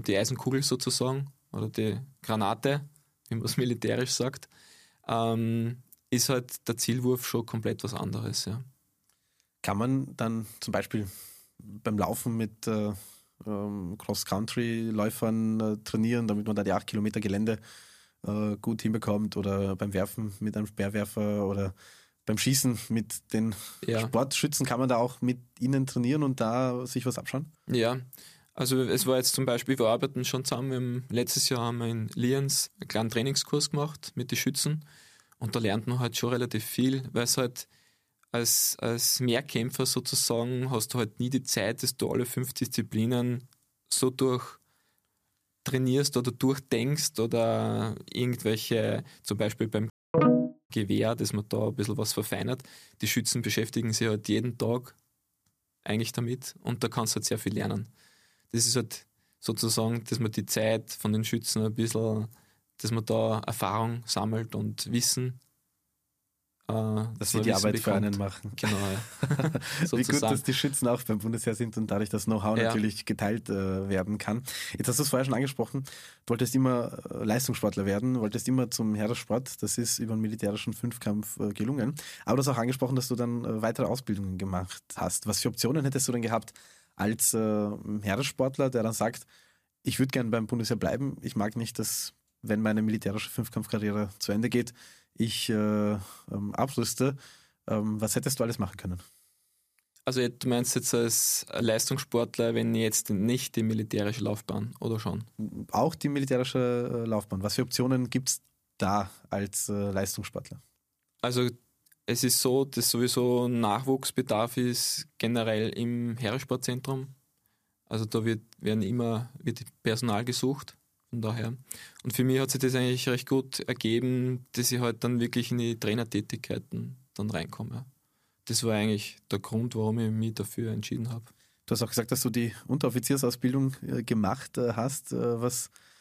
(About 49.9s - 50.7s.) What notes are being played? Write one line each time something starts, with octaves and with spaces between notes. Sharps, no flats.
D3 E3 B3 D#4